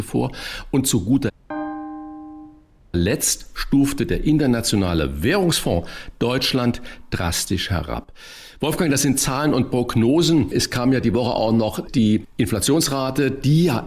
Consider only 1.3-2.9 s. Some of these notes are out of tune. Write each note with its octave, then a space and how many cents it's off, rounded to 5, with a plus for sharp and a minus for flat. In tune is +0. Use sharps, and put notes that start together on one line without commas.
D#4 -30 G5 +20 C6 +0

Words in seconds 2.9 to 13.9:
Letzt stufte der Internationale Währungsfonds Deutschland drastisch herab. Wolfgang, das sind Zahlen und Prognosen. Es kam ja die Woche auch noch die Inflationsrate, die ja